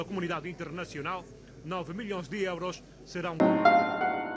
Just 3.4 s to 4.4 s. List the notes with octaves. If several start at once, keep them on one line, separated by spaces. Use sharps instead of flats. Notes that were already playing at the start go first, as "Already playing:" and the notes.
Already playing: A2 F#3 C4 D#4 D#5
F5
F#5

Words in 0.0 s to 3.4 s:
comunidade internacional, 9 milhões de euros serão